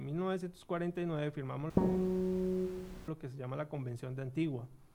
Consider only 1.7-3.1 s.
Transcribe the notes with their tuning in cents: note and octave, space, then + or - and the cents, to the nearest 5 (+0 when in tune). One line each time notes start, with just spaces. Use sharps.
F#3 +0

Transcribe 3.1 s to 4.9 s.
lo que se llama la Convención de Antigua.